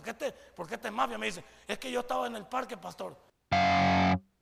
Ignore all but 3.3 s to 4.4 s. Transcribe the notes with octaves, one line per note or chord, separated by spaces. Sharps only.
F#2 F5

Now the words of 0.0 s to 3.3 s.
qué, este, ¿por este mafia? Me dice, es que yo estaba en el parque, pastor,